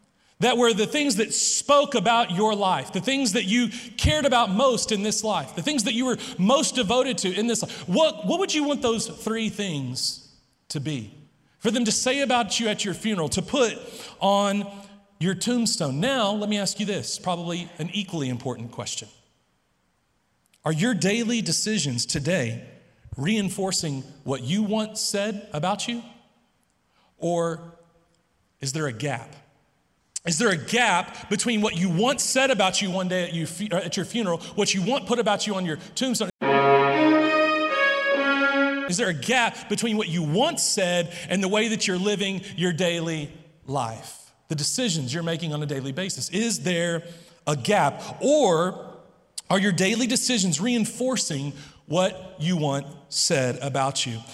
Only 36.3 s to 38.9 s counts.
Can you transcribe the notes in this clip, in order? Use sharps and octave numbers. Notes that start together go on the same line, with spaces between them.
C#3
D#4
D#5
C#5
C#4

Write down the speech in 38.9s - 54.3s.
Is there a gap between what you once said and the way that you're living your daily life? The decisions you're making on a daily basis. Is there a gap? Or are your daily decisions reinforcing what you want said about you?